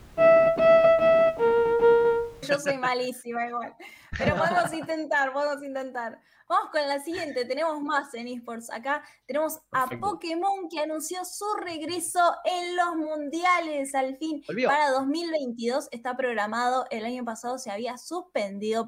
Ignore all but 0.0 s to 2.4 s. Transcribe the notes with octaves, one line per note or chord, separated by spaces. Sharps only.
E5
E5
E5
A#4
A#4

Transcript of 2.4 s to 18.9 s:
yo soy malísima igual. Pero podemos intentar, podemos intentar. Vamos con la siguiente, tenemos más en esports. Acá tenemos a Perfecto. Pokémon que anunció su regreso en los mundiales al fin. Volvió. Para 2022 está programado, el año pasado se había suspendido